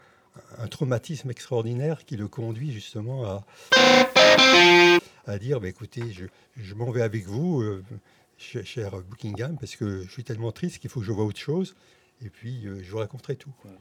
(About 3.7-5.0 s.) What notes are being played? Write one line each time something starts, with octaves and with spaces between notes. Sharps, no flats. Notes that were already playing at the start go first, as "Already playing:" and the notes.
B3 C5
C4 D#4
C4
F3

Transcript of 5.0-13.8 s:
à dire bah, écoutez, je, je m'en vais avec vous, euh, cher, cher Buckingham, parce que je suis tellement triste qu'il faut que je vois autre chose. Et puis, euh, je vous raconterai tout.